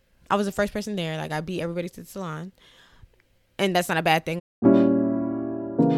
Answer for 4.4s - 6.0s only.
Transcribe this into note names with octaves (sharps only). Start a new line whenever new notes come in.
A#2 G3 C#4 E4
C#3 E3 A#3